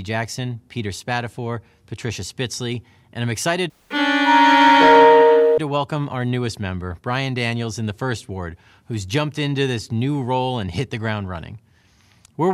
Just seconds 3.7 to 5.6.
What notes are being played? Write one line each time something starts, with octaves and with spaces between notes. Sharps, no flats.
C#4 D4
A#5
A#4 D#5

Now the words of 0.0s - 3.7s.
Jackson, Peter Spadafore, Patricia Spitzley, and I'm excited